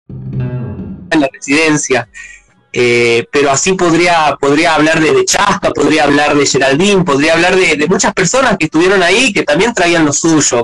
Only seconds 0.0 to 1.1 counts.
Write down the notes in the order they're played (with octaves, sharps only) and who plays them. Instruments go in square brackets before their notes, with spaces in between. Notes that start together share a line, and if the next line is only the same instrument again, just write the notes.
[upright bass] C3
B2
C3
B2
E2
F2